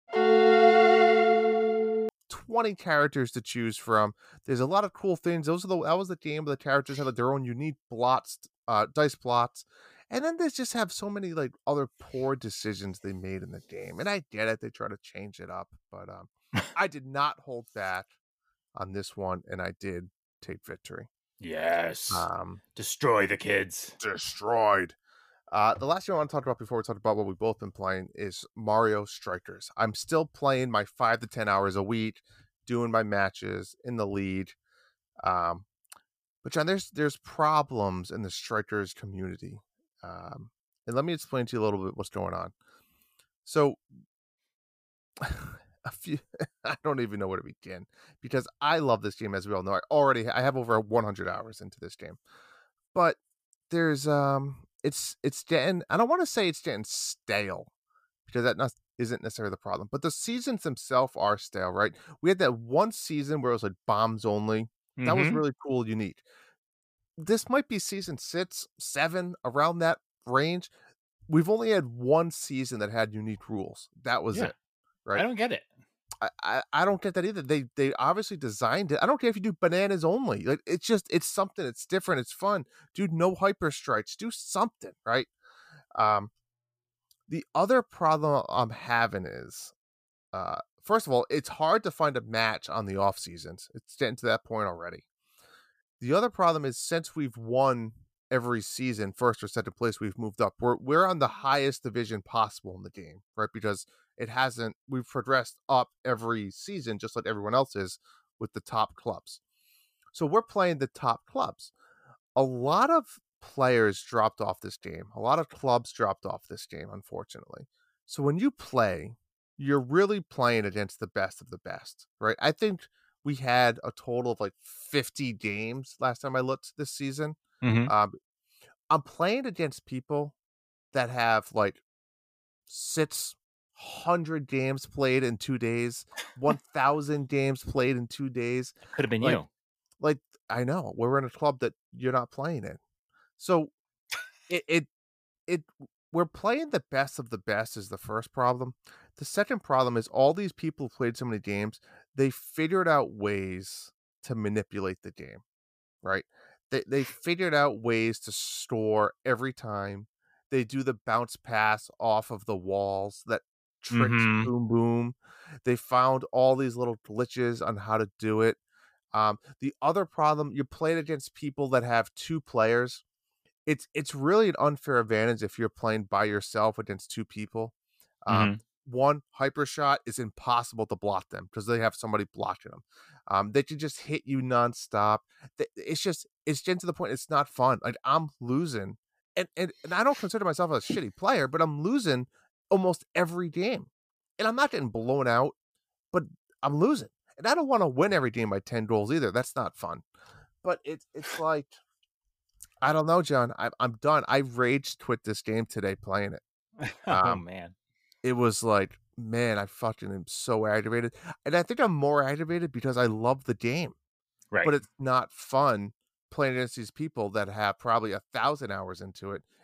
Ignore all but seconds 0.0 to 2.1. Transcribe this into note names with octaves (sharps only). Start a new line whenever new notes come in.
A3 F#4 A4 F5